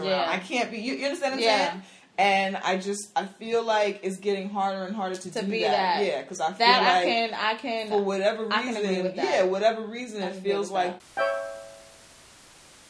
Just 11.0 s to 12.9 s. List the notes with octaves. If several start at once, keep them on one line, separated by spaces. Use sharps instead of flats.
C#5 E5 G5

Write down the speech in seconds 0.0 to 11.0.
around. yeah. I can't be. You, you understand what I'm Yeah. saying? and I just I feel like it's getting harder and harder to, To do be that. that. Yeah, because I feel That I like can, I can. for whatever I reason, yeah, whatever reason, I it feels like that.